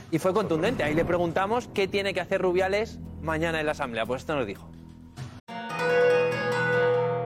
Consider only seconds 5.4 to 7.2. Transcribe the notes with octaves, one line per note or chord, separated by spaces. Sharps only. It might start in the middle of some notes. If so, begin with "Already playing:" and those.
F#3 A#3
E2 D#5
B4
B2 G#3 C#5
C#5
E2 D#5
B2 G#3 C#5
E2 B4
B2 F#3 A#3
E2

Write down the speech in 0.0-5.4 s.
Y fue contundente. Ahí le preguntamos qué tiene que hacer Rubiales mañana en la asamblea. Pues esto nos dijo.